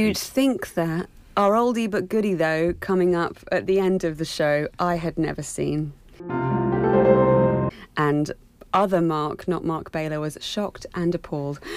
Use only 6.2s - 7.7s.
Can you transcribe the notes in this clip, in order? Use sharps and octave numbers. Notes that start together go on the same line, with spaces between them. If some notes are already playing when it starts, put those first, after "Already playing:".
Already playing: F3
C3 F4
C2
A3 G4
A4
C2 C5
C5
C3
F2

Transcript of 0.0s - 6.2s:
You'd think that. Our oldie but goodie, though, coming up at the end of the show, I had never seen.